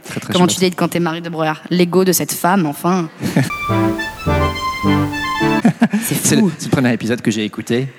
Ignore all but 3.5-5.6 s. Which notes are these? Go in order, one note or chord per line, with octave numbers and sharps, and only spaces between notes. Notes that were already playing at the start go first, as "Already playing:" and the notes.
Already playing: D6
A2 G3 E4
A5
E6
E2 D3 G3 D4 D6
C6
C6
G2 D3 G3 D4
A5
C6
A5
D3 A3 E4